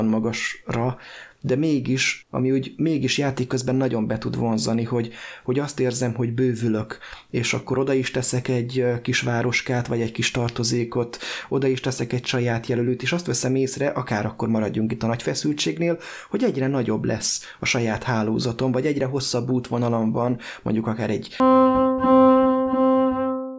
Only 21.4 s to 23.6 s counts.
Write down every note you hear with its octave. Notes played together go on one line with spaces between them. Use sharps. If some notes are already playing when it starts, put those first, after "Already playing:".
Already playing: C4
C4
C4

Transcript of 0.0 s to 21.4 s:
magasra, de mégis, ami úgy mégis játék közben nagyon be tud vonzani, hogy, hogy azt érzem, hogy bővülök, és akkor oda is teszek egy kis városkát, vagy egy kis tartozékot, oda is teszek egy saját jelölőt, és azt veszem észre, akár akkor maradjunk itt a nagy feszültségnél, hogy egyre nagyobb lesz a saját hálózatom, vagy egyre hosszabb útvonalam van, mondjuk akár egy